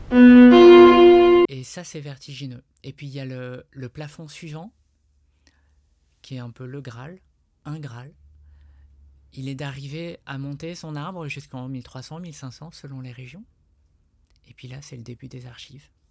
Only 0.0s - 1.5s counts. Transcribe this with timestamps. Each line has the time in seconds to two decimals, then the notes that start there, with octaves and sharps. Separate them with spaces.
0.12 B3
0.52 F4
0.88 F4